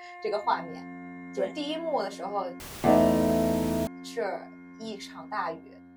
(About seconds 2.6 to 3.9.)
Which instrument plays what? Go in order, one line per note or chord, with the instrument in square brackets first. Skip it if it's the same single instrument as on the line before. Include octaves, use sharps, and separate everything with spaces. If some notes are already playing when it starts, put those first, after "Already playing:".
[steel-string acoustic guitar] E2 A3 D#4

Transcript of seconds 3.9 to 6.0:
是一场大雨，